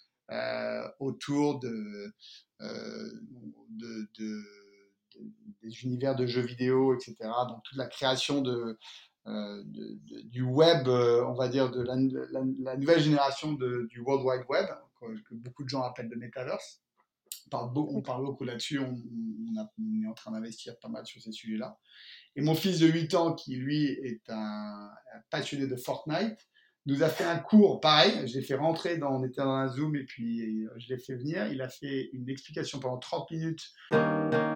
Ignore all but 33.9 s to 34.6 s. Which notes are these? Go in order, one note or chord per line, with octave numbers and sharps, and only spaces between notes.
G2 D#3 A#3 C#4
D#3 A#3 C#4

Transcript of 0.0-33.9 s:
euh, autour de, euh, de, de, des univers de jeux vidéo, etc. Donc toute la création de, euh, du web, euh, on va dire de la, la, la nouvelle génération du World Wide Web, que, que, beaucoup de gens appellent le metaverse. On parle beaucoup, on parle beaucoup là-dessus, on, on, on, est en train d'investir pas mal sur ces sujets-là. Et mon fils de 8 ans, qui lui est un, un passionné de Fortnite, nous a fait un cours pareil. Je l'ai fait rentrer dans, on était dans un Zoom et puis je l'ai fait venir. Il a fait une explication pendant 30 minutes